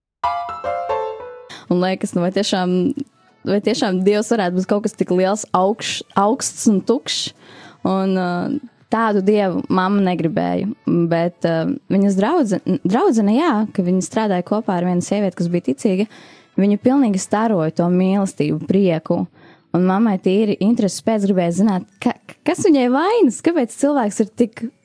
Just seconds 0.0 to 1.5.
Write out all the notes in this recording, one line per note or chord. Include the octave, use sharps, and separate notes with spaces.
F5 G#5 B5 D6
E6
C5 D5 F5
A4 C5 C#5 A5
B4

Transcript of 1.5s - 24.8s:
un liekas, nu, vai tiešām vai tiešām Dievs varētu būt kaut kas tik liels, augš, augsts un tukšs. Un, uh, tādu dievu mamma negribēja. Bet uh, viņas draudzene, draudzene, jā, ka viņa strādāja kopā ar vienu sievieti, kas bija ticīga, viņa pilnīgi staroja to mīlestību, prieku. Un mammai tīri intereses pēc gribēja zināt, ka, kas viņai vainas, kāpēc cilvēks ir tik,